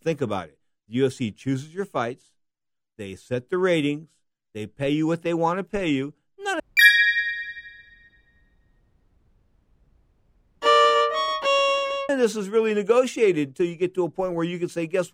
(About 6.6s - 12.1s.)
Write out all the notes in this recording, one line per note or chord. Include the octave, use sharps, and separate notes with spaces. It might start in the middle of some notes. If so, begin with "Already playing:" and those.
G#6 A#6 D7
A#4 D5
D#5 C#6
C#5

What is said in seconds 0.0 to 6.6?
think about it. The UFC chooses your fights, they set the ratings, they pay you what they want to pay you. None